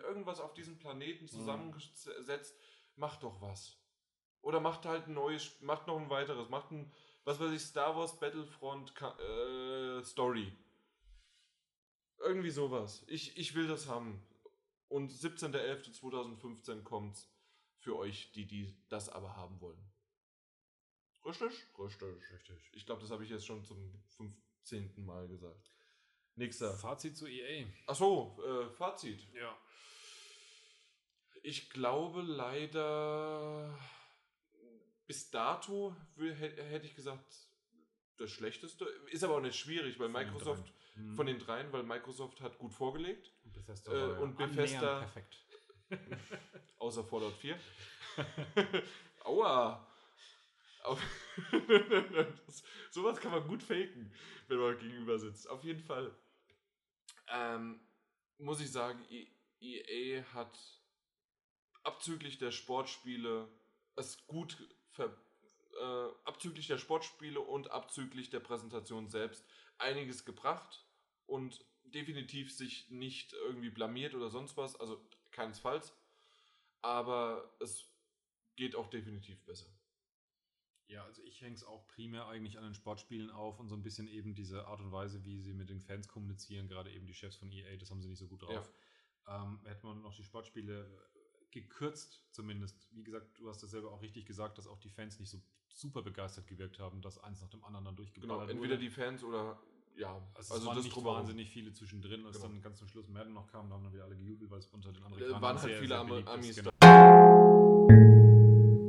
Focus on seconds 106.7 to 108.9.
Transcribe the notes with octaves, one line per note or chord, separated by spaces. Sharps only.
F3 G#3 F#4
A2